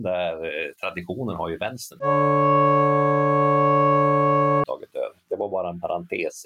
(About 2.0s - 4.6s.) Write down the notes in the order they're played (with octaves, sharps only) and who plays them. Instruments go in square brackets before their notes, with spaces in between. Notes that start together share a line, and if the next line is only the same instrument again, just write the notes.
[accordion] D3 C#5